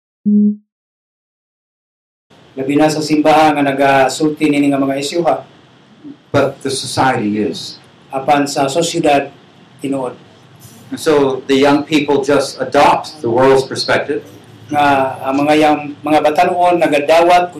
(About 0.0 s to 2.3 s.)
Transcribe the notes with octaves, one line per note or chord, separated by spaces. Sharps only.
G#3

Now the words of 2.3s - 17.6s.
labi na sa simbahan nga nagasulti nini nga mga isyuha but the society is. apan sa sosyedad tinuod. And so the young people just adopt the world's perspective, nga ang mga yang mga batanon nagadawat